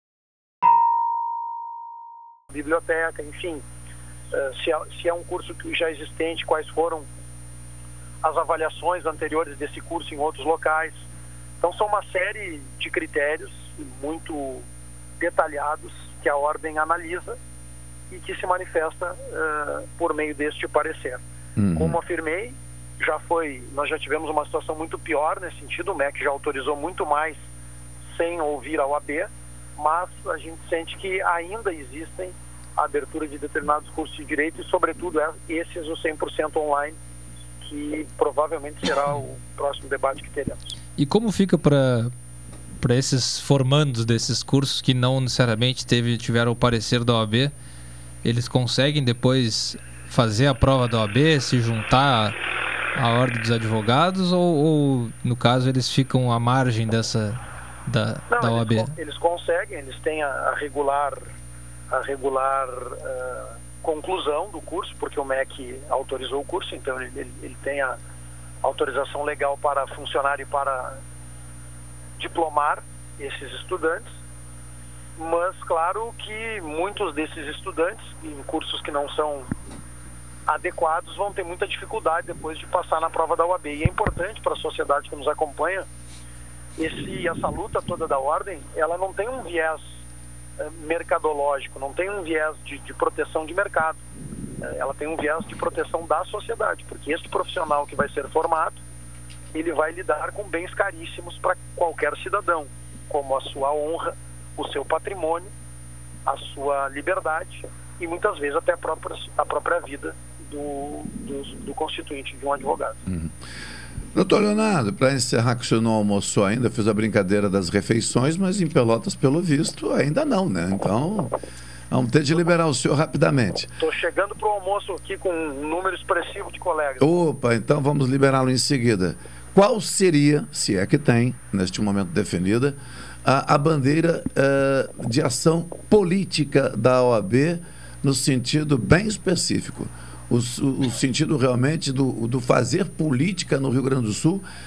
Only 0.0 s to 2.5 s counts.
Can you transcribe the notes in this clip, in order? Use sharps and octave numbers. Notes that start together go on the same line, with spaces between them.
A#5 B5